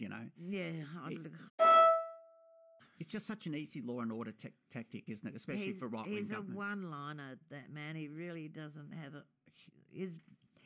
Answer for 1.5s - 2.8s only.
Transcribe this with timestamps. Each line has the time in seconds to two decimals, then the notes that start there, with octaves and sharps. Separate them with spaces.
1.60 E5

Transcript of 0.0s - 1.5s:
You know, Yeah, It-